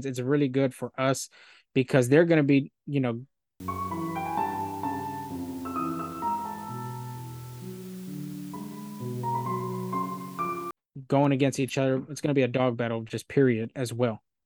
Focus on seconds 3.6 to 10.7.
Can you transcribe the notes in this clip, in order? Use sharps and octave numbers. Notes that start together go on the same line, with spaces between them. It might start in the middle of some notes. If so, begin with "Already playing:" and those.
Already playing: F#2
C#6
E3 B5
G5
G#5
G2 A5
C#3 A5
F2
E6
E3 D#6
E6
G#2 A#5
A#5
A5
B2
E2
F#3
D3
G#3 B5
B2
A#5
B5
F#3 C6
C#3 C6
F3 D6